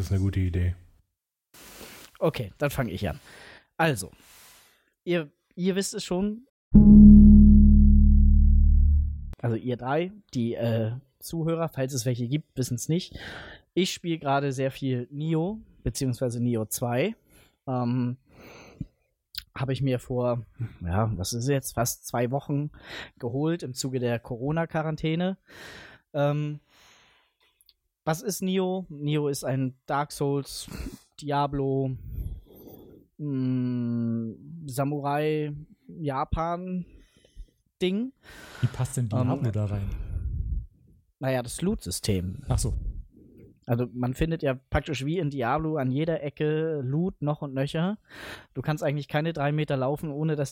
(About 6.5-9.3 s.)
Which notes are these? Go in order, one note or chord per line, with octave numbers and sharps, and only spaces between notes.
D1 G#3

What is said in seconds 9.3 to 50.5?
also ihr drei, die äh, Zuhörer, falls es welche gibt, wissen es nicht. Ich spiele gerade sehr viel Nio, beziehungsweise Nio 2. Ähm, habe ich mir vor, ja, was ist jetzt, fast zwei Wochen geholt im Zuge der Corona-Quarantäne. Ähm, was ist Nio? Nio ist ein Dark Souls, Diablo, mh, Samurai, Japan Ding. Wie passt denn Diablo um, da rein? Naja, das Loot-System. Ach so. Also man findet ja praktisch wie in Diablo an jeder Ecke Loot noch und nöcher. Du kannst eigentlich keine drei Meter laufen, ohne dass